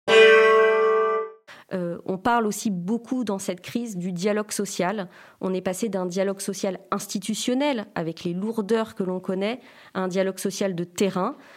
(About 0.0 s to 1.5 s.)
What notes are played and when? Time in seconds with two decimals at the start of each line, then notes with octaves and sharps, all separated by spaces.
0.08 G3 A3